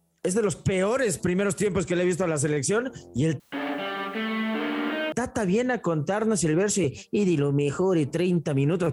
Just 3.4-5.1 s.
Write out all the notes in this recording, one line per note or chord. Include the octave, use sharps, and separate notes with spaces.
C#3 D4
G3
A3
D3 A#3
D#4